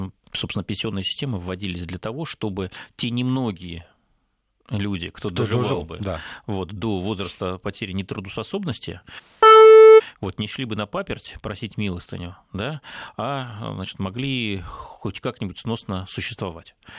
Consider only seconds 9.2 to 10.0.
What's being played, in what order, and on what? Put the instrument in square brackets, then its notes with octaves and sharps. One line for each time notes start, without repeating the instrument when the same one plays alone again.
[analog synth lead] A4